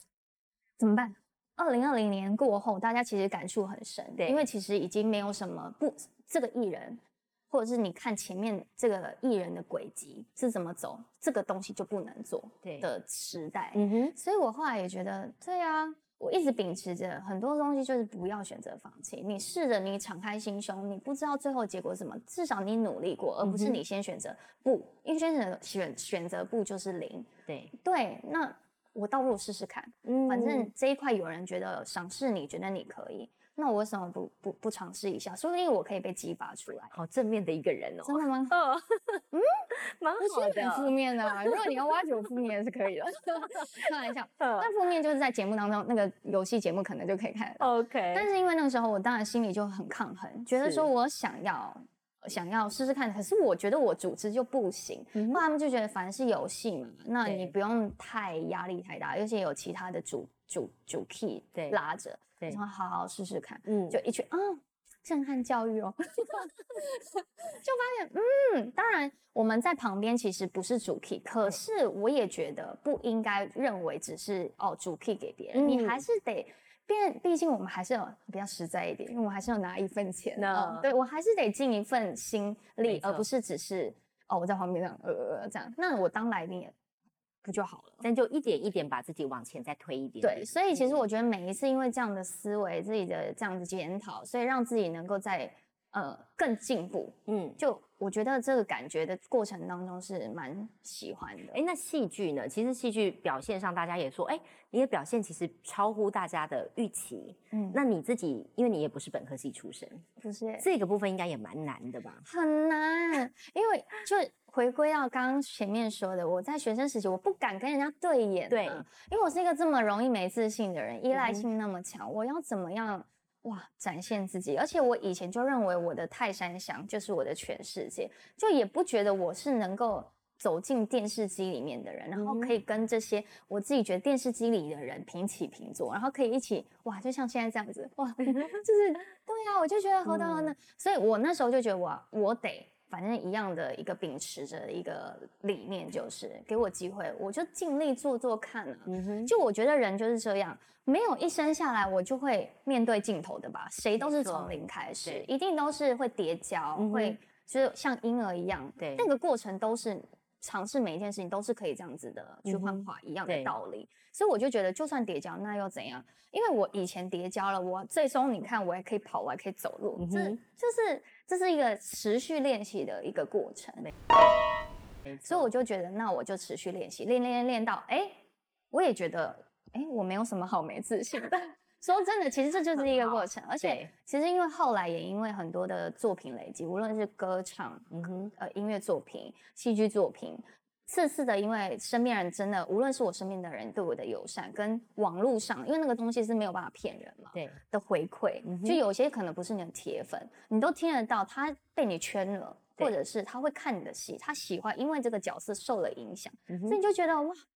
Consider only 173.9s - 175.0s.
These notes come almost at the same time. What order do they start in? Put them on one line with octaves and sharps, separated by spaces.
A#5 C#6 E5 D#5 B5